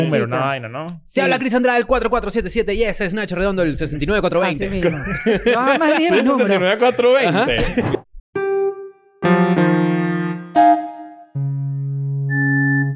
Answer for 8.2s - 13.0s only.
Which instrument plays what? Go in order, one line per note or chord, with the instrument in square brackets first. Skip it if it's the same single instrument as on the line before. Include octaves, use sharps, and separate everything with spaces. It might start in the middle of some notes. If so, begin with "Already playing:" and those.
[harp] G4
[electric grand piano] F3 F#3 G4
D#3 F3
[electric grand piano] D#4 G#5 [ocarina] F5
[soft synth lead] C#3
[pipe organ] C#4 A6